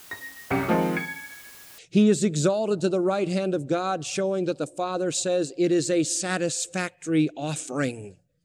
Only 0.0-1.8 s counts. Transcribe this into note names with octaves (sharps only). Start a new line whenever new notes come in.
A#6
C2 F#2 G4 C#7
D#3 F3 G#3 C4
G#6 C#7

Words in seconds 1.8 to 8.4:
He is exalted to the right hand of God, showing that the Father says it is a satisfactory offering.